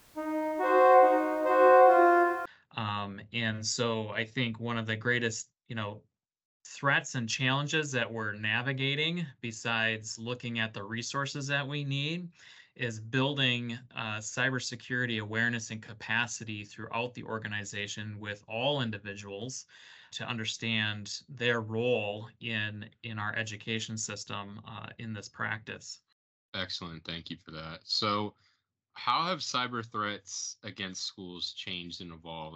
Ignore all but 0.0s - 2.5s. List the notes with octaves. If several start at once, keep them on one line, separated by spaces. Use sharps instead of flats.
D#4
F#4 C5
D#4
F#4 C5
F4